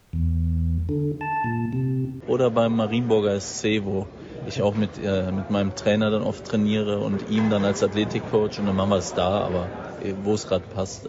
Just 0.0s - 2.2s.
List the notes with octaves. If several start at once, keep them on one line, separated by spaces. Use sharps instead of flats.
E2
D3
A5
A#2
C3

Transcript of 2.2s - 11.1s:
oder beim Marienburger SC, wo ich auch mit, äh, mit meinem Trainer dann oft trainiere und ihm dann als Athletikcoach. Und dann machen wir es da, aber äh, wo es gerade passt.